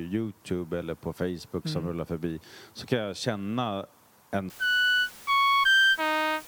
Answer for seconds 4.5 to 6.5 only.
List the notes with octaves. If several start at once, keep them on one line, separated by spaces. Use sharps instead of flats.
F#6
C#6
G6
D#4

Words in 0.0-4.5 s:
Youtube eller på Facebook som rullar förbi så kan jag känna en